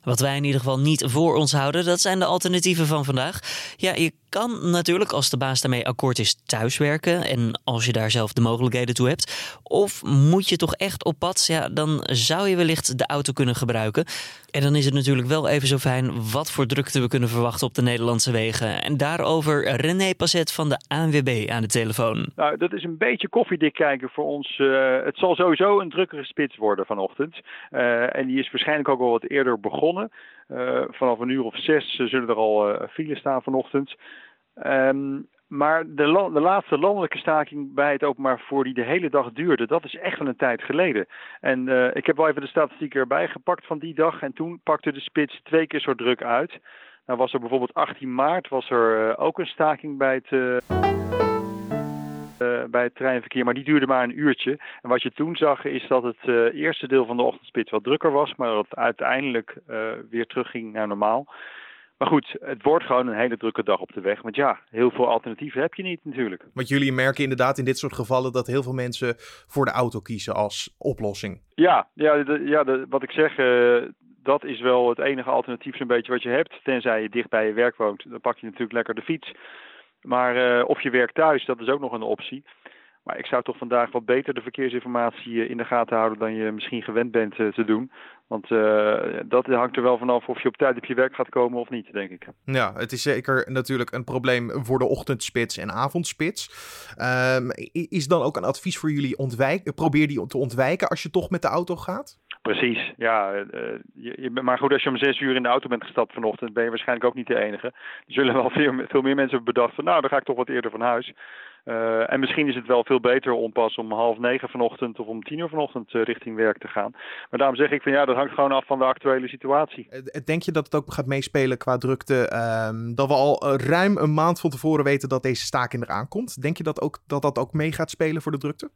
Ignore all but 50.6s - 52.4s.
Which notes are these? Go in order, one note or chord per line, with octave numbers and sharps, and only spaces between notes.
F#2 E3 A3 F#4
G4
B4
A2 G3 A4
D3 A3 E5